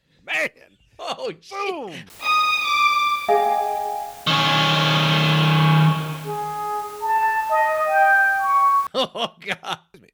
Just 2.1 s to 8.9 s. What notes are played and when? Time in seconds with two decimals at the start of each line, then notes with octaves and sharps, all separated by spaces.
2.23 D#6
2.63 D6
3.28 G#4 D#5 F5 G5 G#5
4.27 D#3 C#4
6.26 G#4
7.01 A5
7.50 D#5
7.88 G5
8.39 C#6